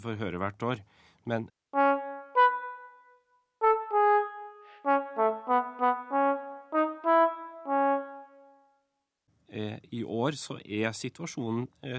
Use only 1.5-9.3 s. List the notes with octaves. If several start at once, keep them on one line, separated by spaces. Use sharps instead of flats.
C#4
B4
A4
G#4
C#4
A3
B3
B3
C#4
D#4
E4
C#4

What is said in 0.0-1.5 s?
vi får høre hvert år. Men